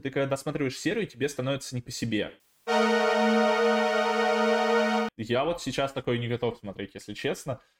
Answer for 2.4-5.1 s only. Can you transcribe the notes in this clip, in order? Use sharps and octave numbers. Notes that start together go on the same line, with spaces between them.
A3 A#4 D#5 F#5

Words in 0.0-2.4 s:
Ты когда досматриваешь серию, тебе становится не по себе.